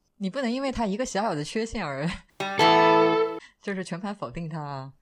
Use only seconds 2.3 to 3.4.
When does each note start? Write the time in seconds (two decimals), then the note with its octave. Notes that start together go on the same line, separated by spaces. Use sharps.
2.40 G3
2.59 A2 E3 B3 A4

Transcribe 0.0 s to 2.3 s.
你不能因为它一个小小的缺陷而